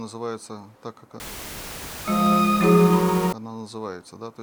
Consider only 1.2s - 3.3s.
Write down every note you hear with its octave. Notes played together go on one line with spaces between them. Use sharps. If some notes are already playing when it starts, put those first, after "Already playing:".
F3 G#3 D#6
F3 F#3 E4 G#4
A#4 B5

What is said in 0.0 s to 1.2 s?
называется так, как